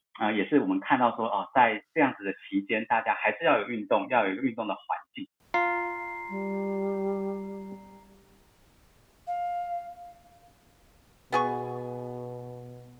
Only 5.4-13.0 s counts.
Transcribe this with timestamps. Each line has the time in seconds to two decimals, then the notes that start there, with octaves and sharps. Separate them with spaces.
5.54 F4 A#5 C7
6.29 G3
9.27 F5
11.32 B2 B3 G#4 C#6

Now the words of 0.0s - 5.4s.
啊、呃，也是我们看到说哦，在这样子的期间，大家还是要有运动，要有一个运动的环境。